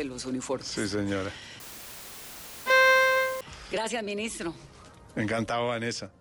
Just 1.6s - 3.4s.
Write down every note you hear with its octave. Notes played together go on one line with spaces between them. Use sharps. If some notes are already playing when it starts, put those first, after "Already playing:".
C5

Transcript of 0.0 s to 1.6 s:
de los uniformes. Sí, señora.